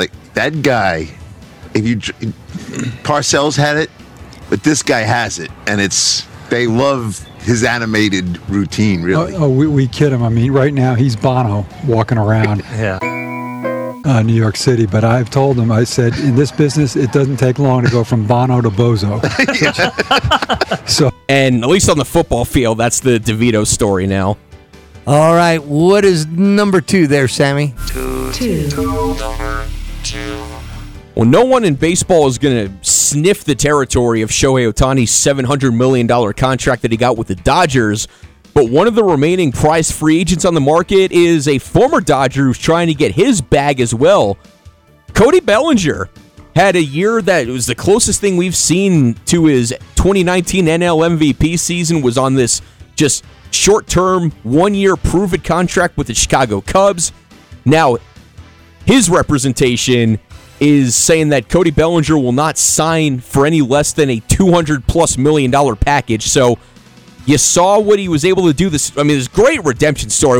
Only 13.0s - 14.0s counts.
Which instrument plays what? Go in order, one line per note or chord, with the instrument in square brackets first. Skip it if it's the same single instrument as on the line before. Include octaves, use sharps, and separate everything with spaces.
[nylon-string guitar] B2 [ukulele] E4 [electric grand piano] B5 C#7 D7
[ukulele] E4 C5 D#5